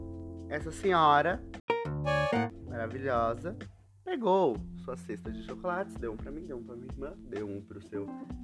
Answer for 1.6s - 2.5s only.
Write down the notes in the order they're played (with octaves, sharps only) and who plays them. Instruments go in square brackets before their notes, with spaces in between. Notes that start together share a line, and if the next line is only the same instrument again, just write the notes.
[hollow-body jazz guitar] A#4
D2
[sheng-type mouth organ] C#5 D5 G#5
[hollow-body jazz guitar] A2 A#3 [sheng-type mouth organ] F#5